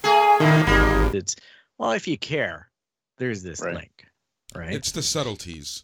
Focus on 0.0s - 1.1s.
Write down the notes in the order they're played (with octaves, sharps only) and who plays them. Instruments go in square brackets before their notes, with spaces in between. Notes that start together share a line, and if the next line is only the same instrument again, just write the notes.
[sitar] A3 G#4 [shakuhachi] G#5
[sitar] A2 A#3 [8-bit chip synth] D#3 [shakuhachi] E4
[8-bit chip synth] G#1 [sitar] G3 A#3 [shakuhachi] D#4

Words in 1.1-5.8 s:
It's well, if you care, there's this Right. link, right? It's the subtleties.